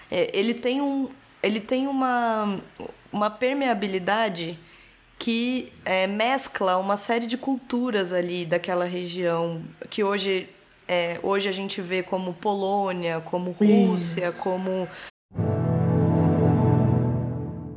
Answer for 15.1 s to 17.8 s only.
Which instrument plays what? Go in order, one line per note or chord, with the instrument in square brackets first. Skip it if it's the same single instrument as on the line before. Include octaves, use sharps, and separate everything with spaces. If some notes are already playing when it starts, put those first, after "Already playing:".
[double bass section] E2 G2 B2 D3 E3 A3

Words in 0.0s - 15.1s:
É, ele tem, um, ele tem uma, uma permeabilidade que é, mescla uma série de culturas ali daquela região que hoje, é, hoje a gente vê como Polônia, como Rússia, como